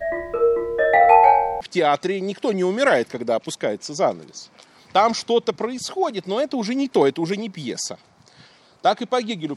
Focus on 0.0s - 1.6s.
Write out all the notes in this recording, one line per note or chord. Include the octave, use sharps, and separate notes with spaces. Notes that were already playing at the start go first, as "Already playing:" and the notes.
Already playing: D5 E5
F4
A#4
F4
A#4 C#5 D#5
F5 G5
A#4
G5 A5
C#5 F#5 G#5